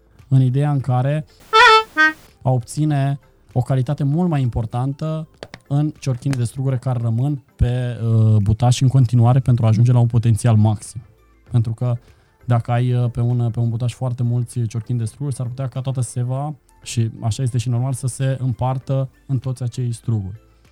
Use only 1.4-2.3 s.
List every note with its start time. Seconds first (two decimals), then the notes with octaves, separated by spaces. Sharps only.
1.54 A4
1.61 B4
1.67 A4
1.98 D#4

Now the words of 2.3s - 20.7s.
a obține o calitate mult mai importantă în ciorchinii de strugure care rămân pe uh, butaș în continuare pentru a ajunge la un potențial maxim. Pentru că dacă ai uh, pe un, pe un butaș foarte mulți ciorchini de struguri, s-ar putea ca toată seva, și așa este și normal, să se împartă în toți acei struguri.